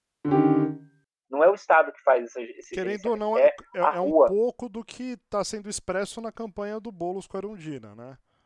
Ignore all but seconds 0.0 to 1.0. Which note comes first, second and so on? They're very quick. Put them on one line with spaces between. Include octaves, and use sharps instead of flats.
D3 C#4 G4 D#3